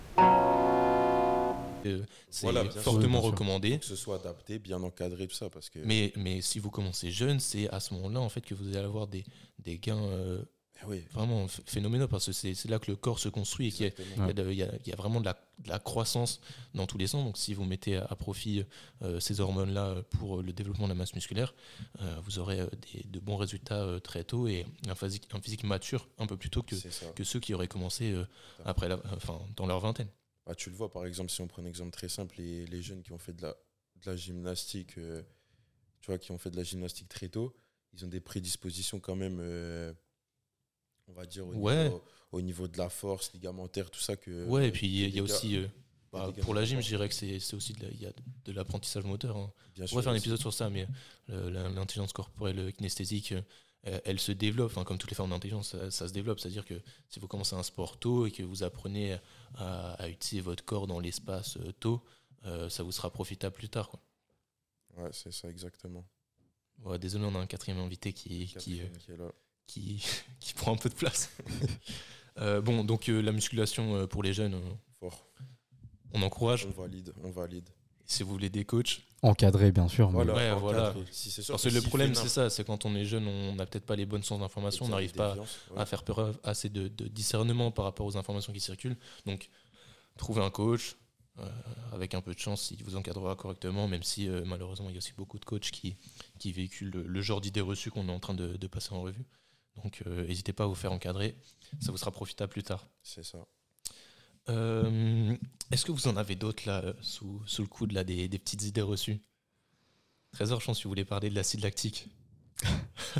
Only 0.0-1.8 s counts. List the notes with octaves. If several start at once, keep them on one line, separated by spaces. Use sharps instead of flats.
B2 F#3 C#4 F4 A#5